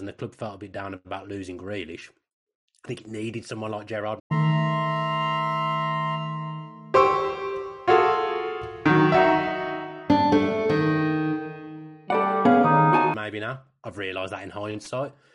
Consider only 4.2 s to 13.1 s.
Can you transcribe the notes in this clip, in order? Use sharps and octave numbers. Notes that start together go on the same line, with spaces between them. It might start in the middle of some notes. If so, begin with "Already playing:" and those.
D#3 A3 E5 A#5 C6
G4 C5 C6 C#6 E6
F4 F#4 G#4 A4
D#3 F#3
D#4 F#4 E5
D4
A3
D#3
G3 A4 D5 F#5
B3 C#4 G#4 F5
D#3 D#4
F#4 G#5 A5